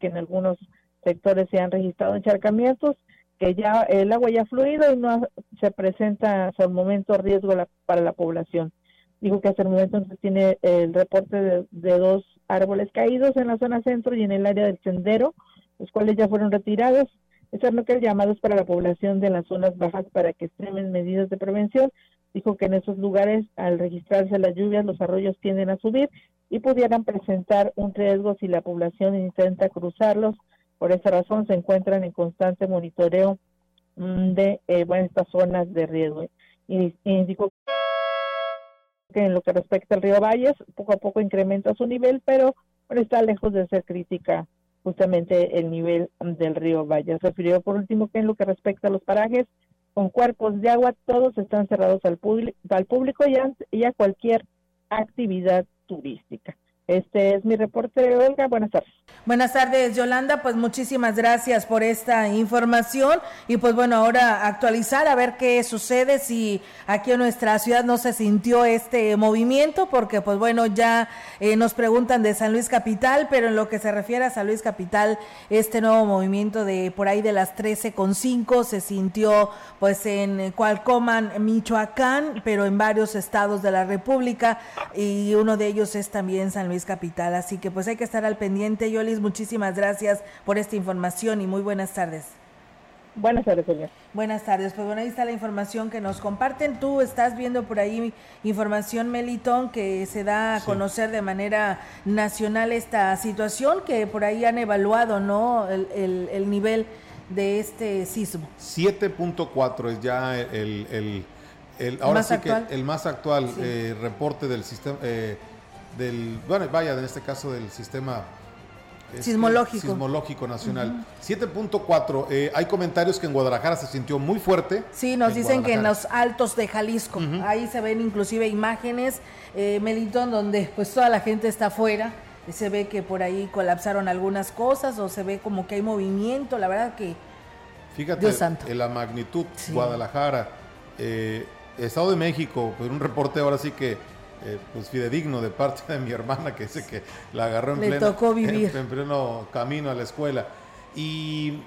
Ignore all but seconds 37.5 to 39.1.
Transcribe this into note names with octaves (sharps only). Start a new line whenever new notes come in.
C#5 E5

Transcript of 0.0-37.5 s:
que en algunos sectores se han registrado encharcamientos, que ya el agua ya ha fluido y no se presenta hasta el momento riesgo para la población. Dijo que hasta el momento se tiene el reporte de, de dos árboles caídos en la zona centro y en el área del sendero, los cuales ya fueron retirados. Es lo que el llamado es para la población de las zonas bajas para que extremen medidas de prevención. Dijo que en esos lugares, al registrarse las lluvias, los arroyos tienden a subir y pudieran presentar un riesgo si la población intenta cruzarlos. Por esa razón se encuentran en constante monitoreo mm, de eh, estas zonas de riesgo. Y, indicó